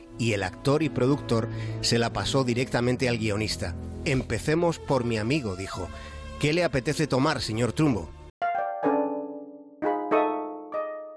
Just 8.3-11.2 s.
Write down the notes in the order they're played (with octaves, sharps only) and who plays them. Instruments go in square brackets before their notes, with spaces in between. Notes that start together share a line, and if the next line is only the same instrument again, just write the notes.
[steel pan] F5
D5 G5
C#4 D4 A4 B4 D5 G#5
D#4 F4 G#4 B5
D#4 F4 A4 E5 C#6 D#6
D#5 D6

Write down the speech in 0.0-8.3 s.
y el actor y productor se la pasó directamente al guionista. Empecemos por mi amigo, dijo. ¿Qué le apetece tomar, señor Trumbo?